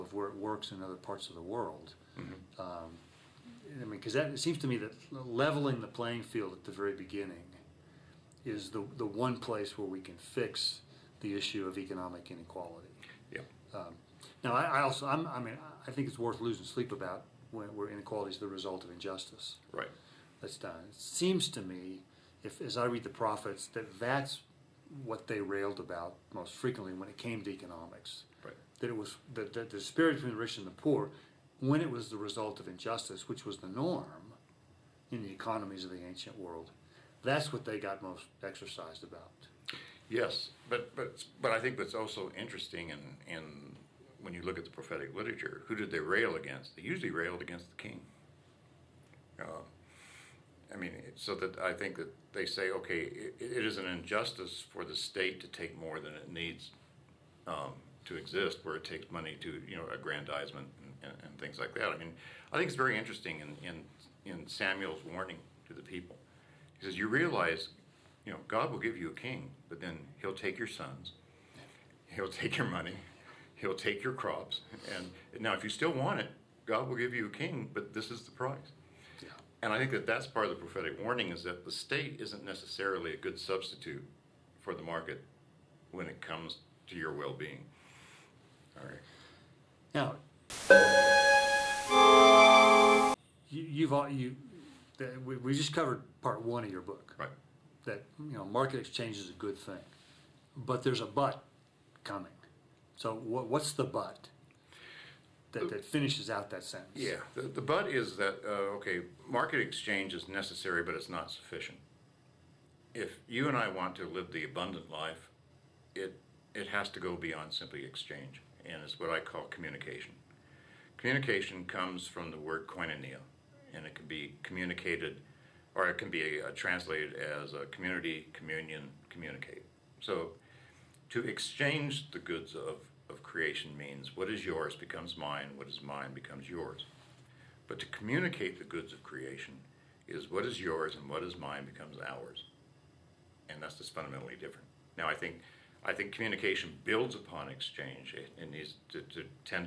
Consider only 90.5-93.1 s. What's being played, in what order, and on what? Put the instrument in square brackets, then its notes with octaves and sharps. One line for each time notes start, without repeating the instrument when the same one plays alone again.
[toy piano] C#5 [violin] G#5
[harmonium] A3 C4 G#4 [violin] C6 D6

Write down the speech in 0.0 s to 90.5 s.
of where it works in other parts of the world, Mhm. um, I mean, because that, it seems to me that leveling the playing field at the very beginning is the, the one place where we can fix the issue of economic inequality. Yeah. Um, Now, I, I also, I'm, I mean, I think it's worth losing sleep about when, where inequality is the result of injustice Right. that's done. It seems to me, if as I read the prophets, that that's what they railed about most frequently when it came to economics. Right. That it was that, that the disparity between the rich and the poor, when it was the result of injustice, which was the norm in the economies of the ancient world, that's what they got most exercised about. Yes, but but but I think what's also interesting in in when you look at the prophetic literature, who did they rail against? They usually railed against the king. Uh, I mean, so that I think that they say, okay, it, it is an injustice for the state to take more than it needs um, to exist, where it takes money to you know aggrandizement and, and, and things like that. I mean, I think it's very interesting in, in in Samuel's warning to the people. He says, you realize, you know, God will give you a king, but then He'll take your sons, He'll take your money, He'll take your crops, and now if you still want it, God will give you a king, but this is the price. And I think that that's part of the prophetic warning is that the state isn't necessarily a good substitute for the market when it comes to your well-being. All right. Now,